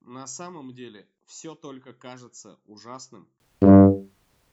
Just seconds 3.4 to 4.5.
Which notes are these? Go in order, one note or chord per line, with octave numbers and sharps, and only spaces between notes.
G2